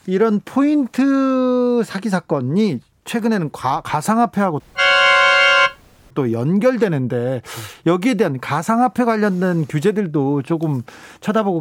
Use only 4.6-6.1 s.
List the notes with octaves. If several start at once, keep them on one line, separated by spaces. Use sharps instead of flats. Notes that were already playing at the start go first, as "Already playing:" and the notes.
C5 C#5 F#5 C6 F6